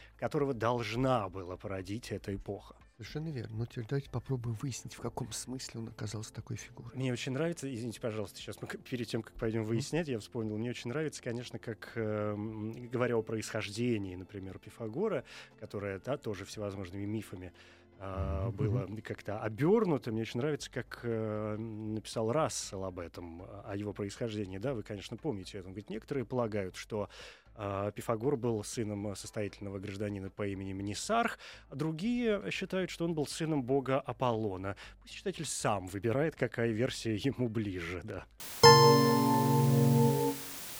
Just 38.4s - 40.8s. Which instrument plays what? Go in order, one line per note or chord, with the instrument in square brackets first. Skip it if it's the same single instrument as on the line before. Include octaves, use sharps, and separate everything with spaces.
[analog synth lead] A#2 [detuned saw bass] C#3 [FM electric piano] A#4 A5 [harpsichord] C6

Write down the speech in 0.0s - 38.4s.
которого должна была породить эта эпоха. Совершенно верно. Но теперь давайте попробуем выяснить, в каком смысле он оказался такой фигурой. Мне очень нравится, извините, пожалуйста, сейчас мы перед тем, как пойдем выяснять, я вспомнил, мне очень нравится, конечно, как, э, говоря о происхождении, например, Пифагора, которое да, тоже всевозможными мифами э, было как-то обернуто. Мне очень нравится, как э, написал Рассел об этом, о его происхождении. Да, вы, конечно, помните это. Он говорит, некоторые полагают, что э, Пифагор был сыном состоятельного гражданина по имени Мнисарх, а другие считают, что он был сыном бога Аполлона. Пусть читатель сам выбирает, какая версия ему ближе, да.